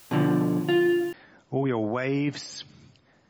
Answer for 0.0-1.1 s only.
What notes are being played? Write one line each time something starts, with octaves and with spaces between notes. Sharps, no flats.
B2 D3 F3
F4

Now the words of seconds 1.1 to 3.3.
All your waves